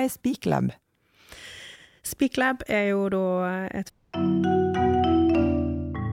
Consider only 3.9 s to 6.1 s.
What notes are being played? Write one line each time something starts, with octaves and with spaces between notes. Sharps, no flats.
F#2 D3 F#3 B3 E4 E5
F#4 F#5
E2 B2 G3 B3 F#4 F#5
F#5
E4 E5
E5
E2 C#3 G3 B3 D4 D5
A2 G3